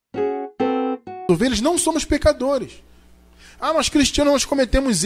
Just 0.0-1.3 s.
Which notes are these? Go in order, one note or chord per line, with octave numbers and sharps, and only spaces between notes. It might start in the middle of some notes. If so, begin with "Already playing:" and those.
C#4 F#4 G#4
C4 F#4 A4 B4
F#4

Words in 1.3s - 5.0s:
ovelhas, não somos pecadores. Ah, nós cristianos nós cometemos